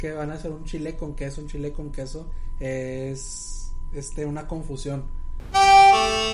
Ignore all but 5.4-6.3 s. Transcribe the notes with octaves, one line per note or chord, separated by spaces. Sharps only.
G4 G5
A3